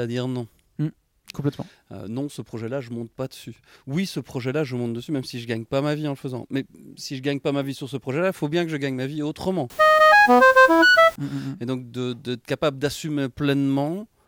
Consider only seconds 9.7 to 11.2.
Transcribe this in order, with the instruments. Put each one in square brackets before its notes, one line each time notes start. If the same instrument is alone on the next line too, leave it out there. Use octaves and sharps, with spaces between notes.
[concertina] D#5
D#5
G#5
B3
C5
C5
E4
F#6
E5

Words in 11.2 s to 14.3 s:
Mm, mm, mm. Et donc, d'être capable d'assumer pleinement